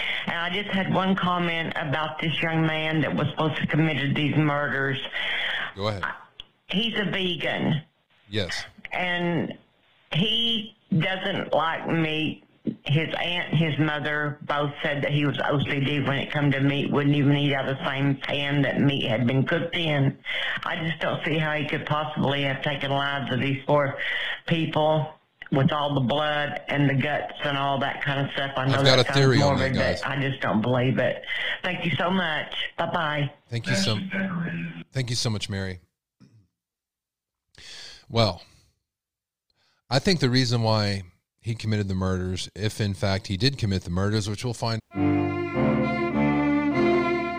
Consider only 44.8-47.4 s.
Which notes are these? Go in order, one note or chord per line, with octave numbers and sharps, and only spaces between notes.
G2 D3 F4
D2 C3
F4
D2 D3 D4
D2 C3 F4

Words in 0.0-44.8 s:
And I just had one comment about this young man that was supposed to committed these murders. Go ahead. He's a vegan Yes. and he doesn't like meat. His aunt and his mother both said that he was OCD when it come to meat, wouldn't even eat out of the same pan that meat had been cooked in. I just don't see how he could possibly have taken lives of these poor people with all the blood and the guts and all that kind of stuff. I know I've got that a theory on that, guys. I just don't believe it. Thank you so much. Bye bye. Thank you so. Thank you so much, Mary. Well, I think the reason why he committed the murders, if in fact he did commit the murders, which we'll find